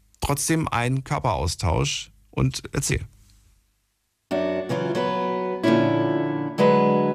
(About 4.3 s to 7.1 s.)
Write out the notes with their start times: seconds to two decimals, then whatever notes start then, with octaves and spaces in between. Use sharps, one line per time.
4.31 F#2 D4 F#4
4.69 C#3 E3 F#3 F4
4.95 F#3 B3 B4
5.63 A#2 D3 F3 F#3 C#4 E4
6.58 D3 F#3 G#3 B4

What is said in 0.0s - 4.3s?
trotzdem ein Körperaustausch und erzähl.